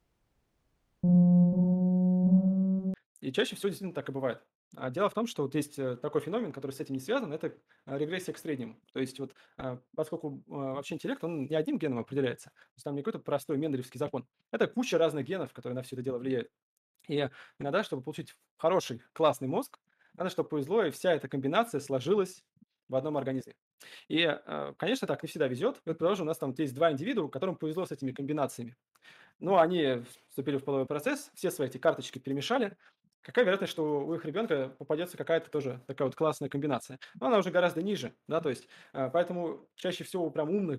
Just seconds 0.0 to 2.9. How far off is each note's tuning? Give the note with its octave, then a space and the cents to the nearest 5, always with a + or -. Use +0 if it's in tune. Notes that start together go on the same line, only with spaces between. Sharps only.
F3 +25
F#3 -25
F#3 +45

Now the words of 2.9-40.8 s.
И чаще всего действительно так и бывает. А дело в том, что вот есть э, такой феномен, который с этим не связан, это регрессия к среднему. То есть вот поскольку вообще интеллект, он не одним геном определяется, то есть там не какой-то простой менделевский закон. Это куча разных генов, которые на все это дело влияют. И иногда, чтобы получить хороший, классный мозг, надо, чтобы повезло, и вся эта комбинация сложилась в одном организме. И, э, конечно, так не всегда везет. Вот, предположим, у нас там есть два индивида, которым повезло с этими комбинациями. Но они вступили в половой процесс, все свои эти карточки перемешали. Какая вероятность, что у их ребенка попадется какая-то тоже такая вот классная комбинация? Но она уже гораздо ниже, да, то есть, э, поэтому чаще всего у прям умных,